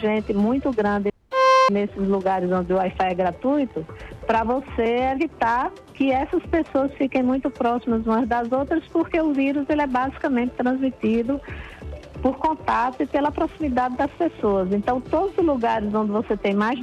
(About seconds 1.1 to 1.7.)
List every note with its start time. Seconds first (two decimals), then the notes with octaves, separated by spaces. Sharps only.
1.34 C5